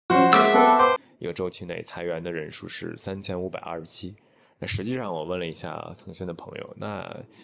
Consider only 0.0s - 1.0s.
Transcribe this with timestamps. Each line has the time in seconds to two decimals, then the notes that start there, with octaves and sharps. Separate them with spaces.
0.10 F3 C#4 F#4 C5
0.33 G#3 A#3 E5 D6 E6
0.54 B3 A4 B4 G5
0.79 C5 D6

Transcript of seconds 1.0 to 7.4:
一个周期内裁员的人数是三千五百二十七。那实际上我问了一下腾讯的朋友，那